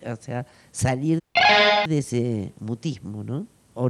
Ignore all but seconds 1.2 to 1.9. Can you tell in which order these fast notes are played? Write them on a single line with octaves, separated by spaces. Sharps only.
F5 F#5 G#5 D#5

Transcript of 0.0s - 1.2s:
o sea, salir